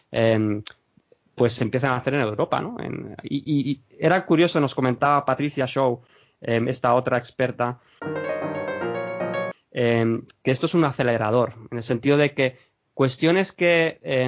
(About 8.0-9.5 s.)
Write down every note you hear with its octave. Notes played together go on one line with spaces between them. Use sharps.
G2 D#3 A#4
C5
C#5
D#5
G2 D#3 D#5
C#5
C5
A#2 F3 A#4
C#5
C#5
A#2 F3 D#5
C#5